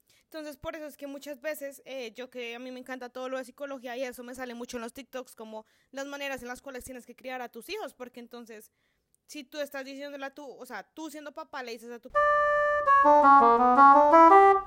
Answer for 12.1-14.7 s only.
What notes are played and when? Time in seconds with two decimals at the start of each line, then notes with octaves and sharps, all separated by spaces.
12.15 D5
12.86 C#5
13.04 D4
13.23 C#4
13.40 A#3
13.58 B3
13.76 C#4
13.94 D4
14.12 E4
14.30 G4